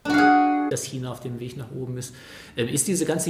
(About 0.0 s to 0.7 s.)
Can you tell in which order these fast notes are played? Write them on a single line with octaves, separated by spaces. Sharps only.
D4 F#4 F5 G#4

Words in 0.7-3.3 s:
dass China auf dem Weg nach oben ist. Ähm, ist diese ganze